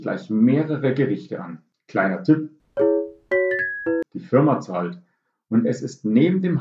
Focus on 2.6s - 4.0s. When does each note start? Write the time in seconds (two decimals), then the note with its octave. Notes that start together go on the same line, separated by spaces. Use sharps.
2.77 E4 G#4 C#5
3.31 F#4 C#5 B6
3.51 A6
3.59 G#6
3.86 E4 B4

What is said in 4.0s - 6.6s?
die Firma zahlt. Und es ist neben dem